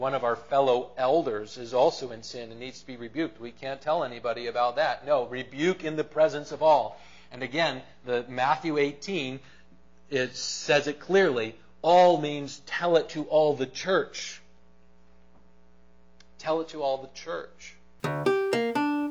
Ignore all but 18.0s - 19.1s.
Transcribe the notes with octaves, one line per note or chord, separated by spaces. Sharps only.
D2
G4
A#3
D4